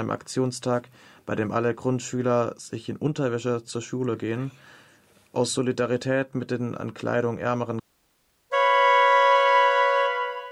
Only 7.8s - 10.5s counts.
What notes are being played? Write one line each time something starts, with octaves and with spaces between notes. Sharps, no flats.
B4 C#5 F5 B5